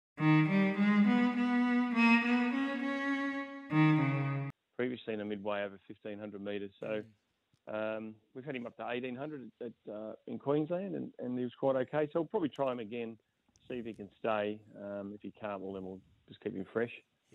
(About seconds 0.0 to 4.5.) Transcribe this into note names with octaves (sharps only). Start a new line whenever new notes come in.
D#3
G3
G#3
B3
B3
A#3
B3
C#4
C#4
D#3
C#3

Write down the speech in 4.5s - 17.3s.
previously in a midway over 1500 metres. So. Um, we've had him up to 1800 at, uh, in Queensland, and, and he was quite okay. So we'll probably try him again, see if he can stay. Um, if he can't, well, then we'll just keep him fresh.